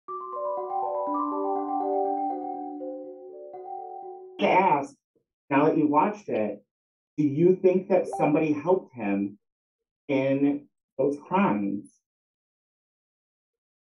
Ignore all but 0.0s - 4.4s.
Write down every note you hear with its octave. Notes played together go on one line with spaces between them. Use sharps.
F#4 D6
C6
B4 D5 C6
B5
F#4 F#5
G5
B4 D5 A5
B5
D4 B5
D6
C6
G4 D5 A5
G5
D4 F#5
G5
G4 D5 F#5
G5
D4 G5
G5
F#4 C5 F#5
G5
D4
F#4 C5
F#4
A4 D5
F#4 F#5
G5
A4 D5 F#5
G5
F#4